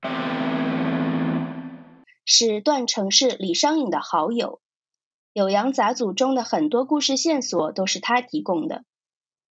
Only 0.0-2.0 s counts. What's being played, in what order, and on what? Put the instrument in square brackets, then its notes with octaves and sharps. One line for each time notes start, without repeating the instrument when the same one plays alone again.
[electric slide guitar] E2 A3 C4 E5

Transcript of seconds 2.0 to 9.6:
是段成式、李商隐的好友。《酉阳杂俎》中的很多故事线索都是他提供的。